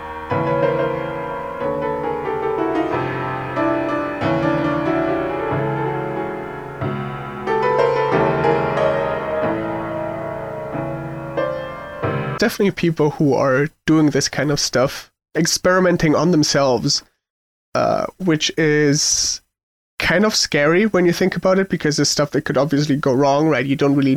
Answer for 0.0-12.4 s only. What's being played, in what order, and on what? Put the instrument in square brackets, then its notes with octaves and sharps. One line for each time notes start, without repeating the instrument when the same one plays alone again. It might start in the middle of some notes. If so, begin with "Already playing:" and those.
Already playing: [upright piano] D#2 D#3 A#4
D#2 C#3 E3 B4 C#5
B4 C#5
A#4 C5
A#4 C5
D#2 D3 B4 C#5
A4 B4
G#4 A#4
G4 A4
G4 A4
E4 F#4
D#4 F4
G1 F2 C3
D4 E4
D4
D#2 C#3 E3 C#4
D4
C#4
D4
E4 F#4
F4 G4
G#4
A4
C#2 C#3 E3 G#4
A4
G#4
A4
F#4 G#4
F#4 G#4
C#2 B2
G4 A4
A4 B4
A#4 C5
A4 B4
E1 D#2 C#3 E3 G4 A4
G#4 A#4
C#5 D#5
B1 A2 E3
D#2 C#3 E3
C5 D5
C#2 C3 D#3